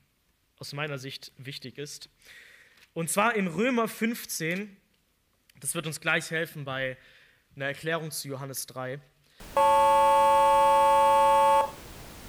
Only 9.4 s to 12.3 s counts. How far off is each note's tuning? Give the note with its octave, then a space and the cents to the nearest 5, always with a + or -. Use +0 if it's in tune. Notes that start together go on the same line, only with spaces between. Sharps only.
C#5 +0 A5 +0 C#6 -10